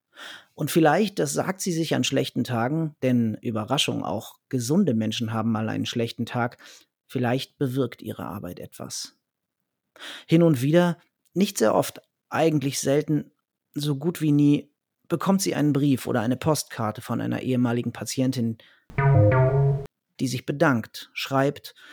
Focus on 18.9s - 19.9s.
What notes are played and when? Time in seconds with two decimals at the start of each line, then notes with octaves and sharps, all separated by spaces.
18.98 C#3
19.15 G#2
19.32 C3
19.49 C#3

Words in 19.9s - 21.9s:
die sich bedankt, schreibt,